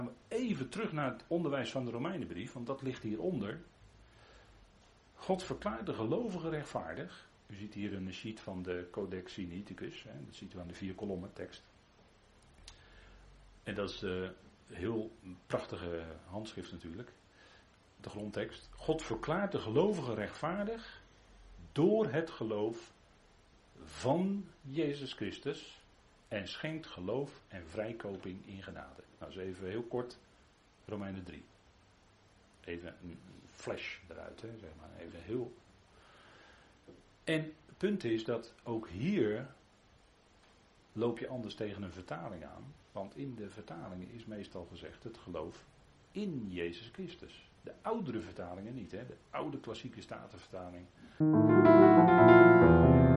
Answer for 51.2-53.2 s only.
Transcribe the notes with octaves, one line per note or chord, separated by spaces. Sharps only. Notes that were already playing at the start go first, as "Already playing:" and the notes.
Already playing: D#3
A2
F4
F#3
E4
F#3
F#4
F3 F#4
F4
A#2 E4
F4
F3
E2
C3